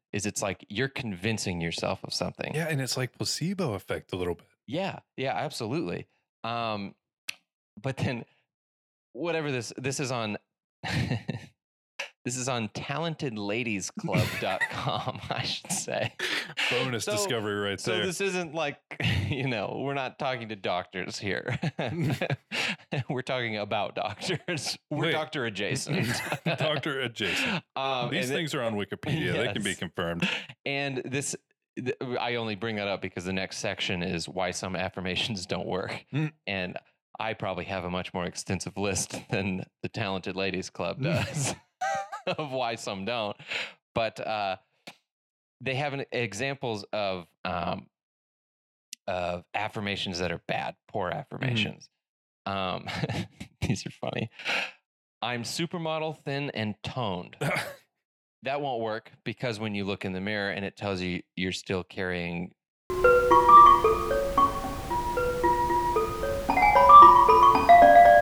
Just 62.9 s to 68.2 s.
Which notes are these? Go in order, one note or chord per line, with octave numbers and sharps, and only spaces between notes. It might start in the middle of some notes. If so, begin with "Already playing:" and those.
Already playing: F#4
B4
F4 C#6
D6
F4
C#6
A4
C#5
C#4 C#6
C#4
F4
B4
F4
F4
A4
C#5
C#4 A5
F#5
G#5
C#5 B5
D6
F4 B5
C#6
A4 B5
C#6
C#4 A5
F5
C#4 D5
F5
D5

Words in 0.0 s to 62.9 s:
is it's like you're convincing yourself of something Yeah, and it's like placebo effect a little bit. yeah yeah absolutely um but then whatever this this is on this is on talentedladiesclub.com i should say Bonus So- discovery right so there. So this isn't like you know we're not talking to doctors here we're talking about doctors we're Wait. doctor adjacent Doctor adjacent. um, These things are on Wikipedia. They can be confirmed. And this, I only bring that up because the next section is why some affirmations don't work. Mm. And I probably have a much more extensive list than the Talented Ladies Club does of why some don't. But uh, they have an, examples of um, of affirmations that are bad, poor affirmations. Um, these are funny. I'm supermodel, thin, and toned that won't work because when you look in the mirror and it tells you you're still carrying